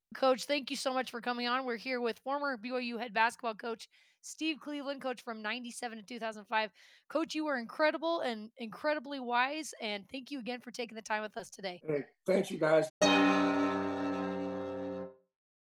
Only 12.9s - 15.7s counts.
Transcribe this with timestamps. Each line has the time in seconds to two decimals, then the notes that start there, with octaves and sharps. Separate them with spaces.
13.02 F#2 C3 D#5